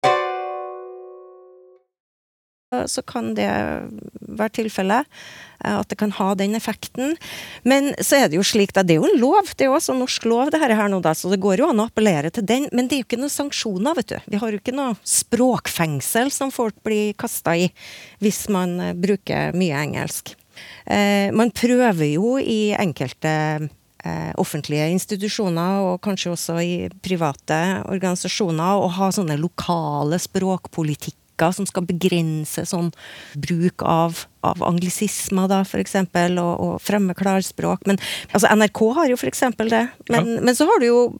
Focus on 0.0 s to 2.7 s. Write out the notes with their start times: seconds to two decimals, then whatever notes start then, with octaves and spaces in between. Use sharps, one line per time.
0.04 F#4 B4 C5 D5 F#5